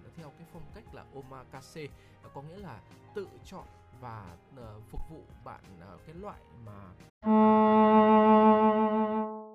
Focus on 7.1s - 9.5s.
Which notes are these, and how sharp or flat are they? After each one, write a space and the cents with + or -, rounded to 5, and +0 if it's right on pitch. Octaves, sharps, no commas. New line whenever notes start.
A3 -30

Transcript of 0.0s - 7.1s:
theo cái phong cách là omakase có nghĩa là tự chọn và uh, phục vụ bạn cái loại mà